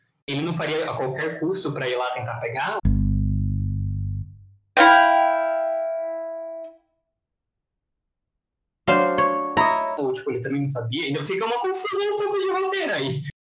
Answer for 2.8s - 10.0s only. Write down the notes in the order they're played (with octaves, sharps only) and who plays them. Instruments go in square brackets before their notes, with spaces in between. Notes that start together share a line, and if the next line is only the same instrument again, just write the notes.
[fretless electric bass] G1
[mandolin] E4 F5 G5
[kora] F#3 D4 [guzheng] C5 F5
[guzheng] C#5
[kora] E4 C#5 D#5 [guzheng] A#5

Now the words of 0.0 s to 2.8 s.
ele não faria a qualquer custo para ir lá tentar pegar?